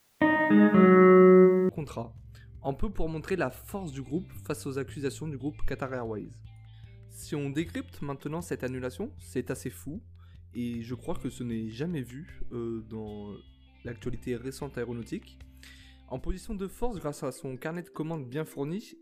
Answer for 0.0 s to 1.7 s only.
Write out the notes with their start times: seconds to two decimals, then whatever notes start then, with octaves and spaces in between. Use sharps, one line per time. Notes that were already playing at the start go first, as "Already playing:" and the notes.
0.22 D#4
0.50 G#3
0.74 F#3